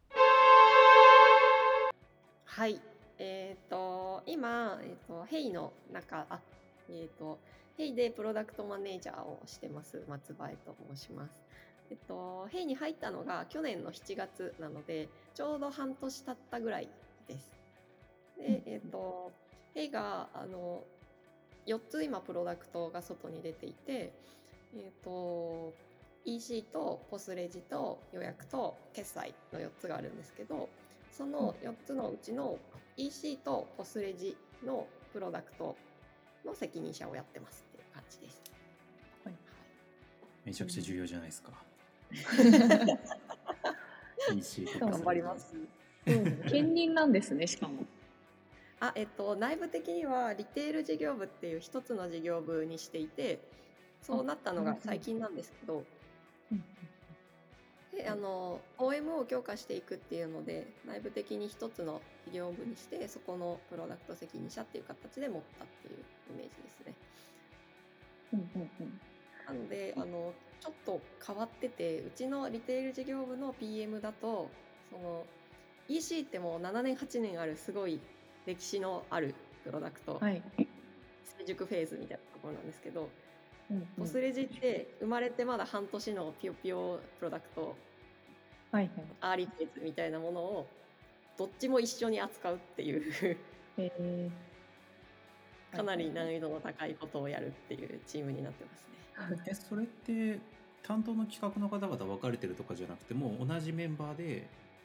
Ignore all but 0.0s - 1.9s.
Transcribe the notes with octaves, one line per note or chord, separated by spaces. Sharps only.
A4 C5 C#5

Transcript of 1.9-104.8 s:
はい。えっ、と、今、えっ、と、ヘイの中、あ、えっ、と、ヘイでプロダクトマネージャーをしてます、松林と申します。えっと、ヘイに入ったのが去年の7月なので、ちょうど半年経ったぐらい です。で、えっと、ヘイが、あの、4つ今プロダクトが外に出ていて、えっと、EC とポスレジと予約と決済の4つがあるんですけど その4つのうちの EC とポスレジのプロダクト の責任者をやってますっていう感じです。はいめちゃくちゃ重要じゃないですか。EC 頑張ります。うん、兼任なんですね、しかも。あえっと、内部的にはリテール事業部っていう一つの事業部にしていてそうなったのが最近なんですけど であの OM を強化していくっていうので内部的に一つの事業部にしてそこのプロダクト責任者っていう形で持ったっていう イメージですね。うんうんうん。なのであのちょっと変わっててうちのリテール事業部の PM だと その EC ってもう7年8年あるすごい 歴史のあるプロダクト、はい。成熟フェーズみたいなところなんですけど、うんうんポスレジって生まれてまだ半年のピヨピヨプロダクトはいはい。アーリーフェーズみたいなものをどっちも一緒に扱うっていうえー、かなり難易度の高いことをやるっていうチームになってますね。えそれって担当の企画の方々分かれてるとかじゃなくてもう同じメンバーで